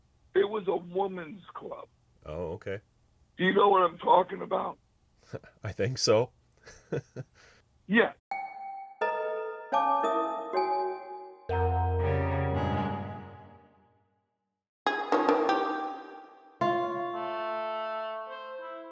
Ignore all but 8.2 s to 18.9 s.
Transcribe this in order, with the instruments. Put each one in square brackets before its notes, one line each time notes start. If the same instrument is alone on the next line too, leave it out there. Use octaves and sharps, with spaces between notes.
[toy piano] G5
A4 B4 D#5 A#5
C#4 C#5 F5 G#5 A5 D6
E4 A#4 E5 D#6
F#4 C#5 G5 G#5
[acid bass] F2 [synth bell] A#4 F#5 A#5
[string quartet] C#3 G3
G2 A#2 G#3
[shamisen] G#4
D#3 F3 C#4
D#3 E3
G4
[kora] F4 [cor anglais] C#5
[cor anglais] A3
C5
E4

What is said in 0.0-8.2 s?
it was a woman's club. Oh okay. Do you know what I'm talking about? I think so. Yeah,